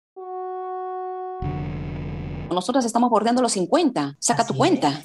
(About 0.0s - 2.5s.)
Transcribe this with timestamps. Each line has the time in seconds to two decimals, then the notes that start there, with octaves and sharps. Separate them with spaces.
0.18 F#4
1.42 F1 D3